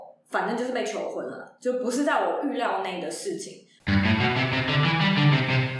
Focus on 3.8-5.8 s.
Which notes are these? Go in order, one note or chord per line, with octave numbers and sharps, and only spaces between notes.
G2
A2
B2
C3
C3
D3
E3
G3
D3
C3
C3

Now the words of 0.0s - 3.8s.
反正就是被求婚了，就不是在我预料内的事情。